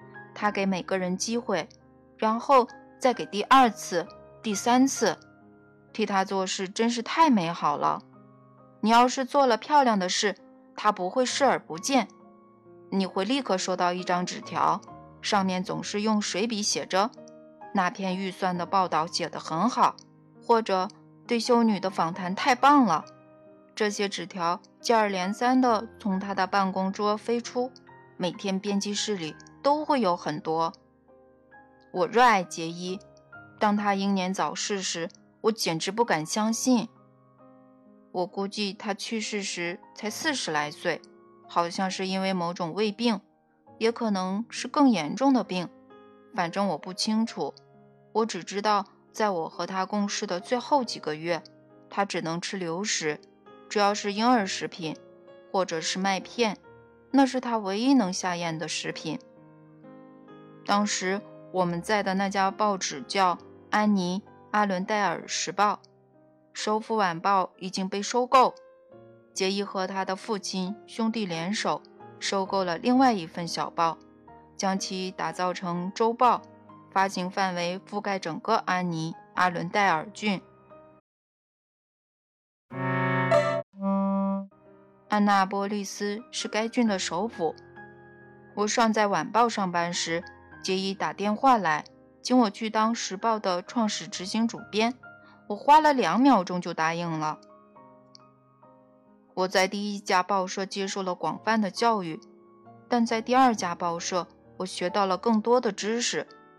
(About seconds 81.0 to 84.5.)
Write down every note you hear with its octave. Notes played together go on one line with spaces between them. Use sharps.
C3 F#3
D5 E5
G3